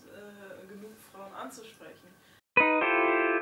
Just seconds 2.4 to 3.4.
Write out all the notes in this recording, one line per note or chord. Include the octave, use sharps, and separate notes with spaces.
D#4 B4
E4 F4 G4 A4 C5